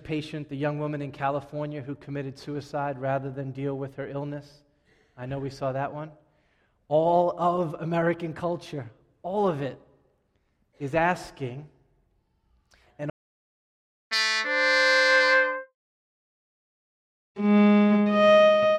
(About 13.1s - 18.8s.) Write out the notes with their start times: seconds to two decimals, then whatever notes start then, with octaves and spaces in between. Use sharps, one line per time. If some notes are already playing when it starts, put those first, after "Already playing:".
14.12 A3
14.46 D4 C5
17.41 G#3
18.10 D#5